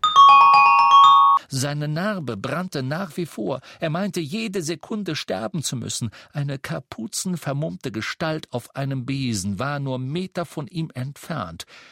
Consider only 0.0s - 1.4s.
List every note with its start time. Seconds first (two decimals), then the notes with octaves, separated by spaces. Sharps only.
0.04 D#6
0.16 C#6
0.29 G#5
0.41 A#5
0.54 G#5
0.66 A#5
0.79 A#5
0.91 C#6
1.04 D#6